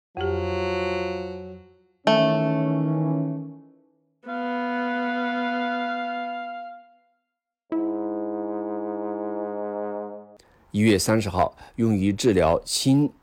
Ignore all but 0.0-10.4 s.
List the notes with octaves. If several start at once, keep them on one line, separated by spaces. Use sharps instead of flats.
F2 F3 F#3 G4
D#3 E3 A3 C#4
B3 F5
G#2 E4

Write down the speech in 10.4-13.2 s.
一月三十号，用于治疗轻